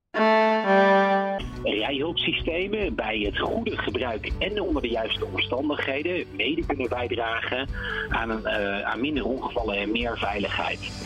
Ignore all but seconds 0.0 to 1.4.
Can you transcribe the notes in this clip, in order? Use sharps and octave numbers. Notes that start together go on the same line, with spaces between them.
A3
G3